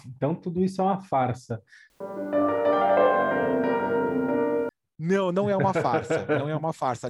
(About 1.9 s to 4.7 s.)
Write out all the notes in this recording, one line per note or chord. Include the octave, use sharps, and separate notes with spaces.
G3
D4
G2 D5
G2 A#4
G3 D5
G5
D4 F5
D5
G3 C5
G1
F2 A#4
C3
G3 A#4
G1 A#4
F2
C3
D4 A#4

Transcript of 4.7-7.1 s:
Não, não é uma farsa, não é uma farsa.